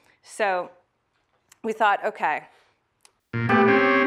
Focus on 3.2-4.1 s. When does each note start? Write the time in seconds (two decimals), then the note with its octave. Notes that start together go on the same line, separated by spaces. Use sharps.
3.33 A#2
3.49 A3 B3 G4 D6
3.68 C4 C#4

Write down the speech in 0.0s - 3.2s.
So we thought, okay,